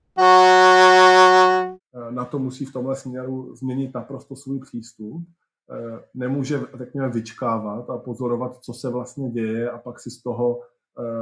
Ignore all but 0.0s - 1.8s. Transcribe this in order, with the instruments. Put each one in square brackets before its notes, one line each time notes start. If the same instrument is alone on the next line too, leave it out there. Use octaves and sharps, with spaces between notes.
[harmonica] F#3 F#4